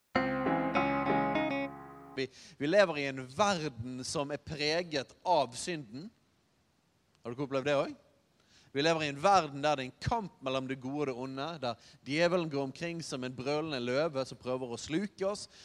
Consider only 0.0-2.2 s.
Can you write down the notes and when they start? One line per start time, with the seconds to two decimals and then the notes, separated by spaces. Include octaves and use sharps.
0.15 C#2 C4
0.45 C#3 E3 G#3
0.75 C#2 C#4
1.06 C#3 E3 G#3 C#4
1.35 C#3 D#4
1.51 C#4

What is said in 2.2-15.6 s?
Vi, vi lever i en verden som er preget av synden. Har dere opplevd det òg? Vi lever i en verden der det er en kamp mellom det gode og det onde. Der djevelen går omkring som en brølende løve som prøver å sluke oss.